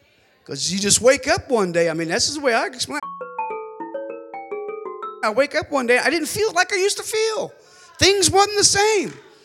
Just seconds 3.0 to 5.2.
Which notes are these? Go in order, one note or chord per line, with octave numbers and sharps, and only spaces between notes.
C#6
B4
A5
A4
E4
C#5
A#4
G5
G#4
A4
F#4
E6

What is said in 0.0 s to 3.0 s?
Because you just wake up one day. I mean, this is the way I explain.